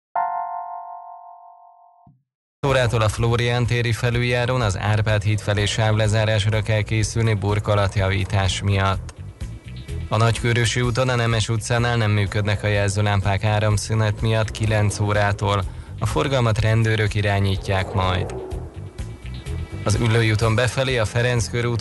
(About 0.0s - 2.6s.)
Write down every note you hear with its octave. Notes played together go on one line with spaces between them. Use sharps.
F5 F#5 A5 A#5 C6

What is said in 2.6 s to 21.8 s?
órától a Flórián téri felüljárón az Árpád híd felé sávlezárásra kell készülni burkolatjavítás miatt. A Nagykörösi úton a Nemes utcánál nem működnek a jelzőlámpák áramszünet miatt 9 órától. A forgalmat rendőrök irányítják majd. Az Üllői úton befelé a Ferenc körút